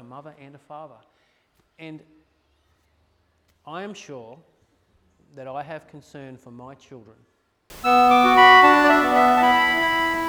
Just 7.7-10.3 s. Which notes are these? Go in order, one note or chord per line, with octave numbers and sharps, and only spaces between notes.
B3 E6
D6
F#4
B5
D4 A5
D5
E5
B3
E5
A5
E4 B5
E4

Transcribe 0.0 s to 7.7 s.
mother and a father. And I am sure that I have concern for my children